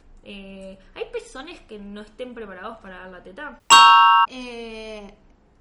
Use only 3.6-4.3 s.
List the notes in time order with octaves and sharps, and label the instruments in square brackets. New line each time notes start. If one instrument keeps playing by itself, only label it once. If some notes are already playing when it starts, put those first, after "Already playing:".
[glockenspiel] A#5 C#6 E6 G6 F7